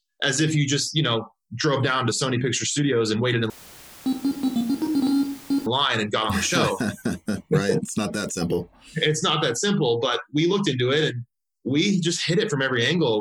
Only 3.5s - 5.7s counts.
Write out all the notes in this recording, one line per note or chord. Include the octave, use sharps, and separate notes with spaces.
C4
C#4
C4
A#3
C#4
D#4
C#4
C4
C#4
C#4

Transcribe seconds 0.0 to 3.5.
As if you just, you know, drove down to Sony Picture Studios and waited in